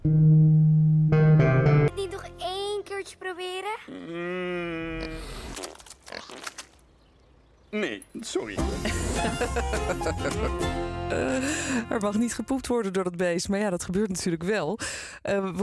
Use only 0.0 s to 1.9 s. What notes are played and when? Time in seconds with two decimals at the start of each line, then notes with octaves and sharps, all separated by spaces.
0.05 D#3
1.12 D#3
1.39 C3
1.66 D3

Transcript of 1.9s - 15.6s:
het niet nog één keertje proberen? Nee, sorry. Er mag niet gepoept worden door dat beest, maar ja, dat gebeurt natuurlijk wel. Eh, we